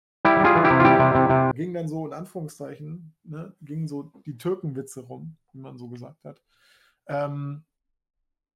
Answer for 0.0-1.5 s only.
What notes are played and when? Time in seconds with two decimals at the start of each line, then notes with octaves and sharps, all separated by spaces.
0.25 G3 E4 G4
0.40 G3 F4 G#4
0.55 E3
0.65 E4 G4
0.70 C3
0.80 F4
0.85 G3 E4 G4
1.00 C3
1.15 C3
1.30 C3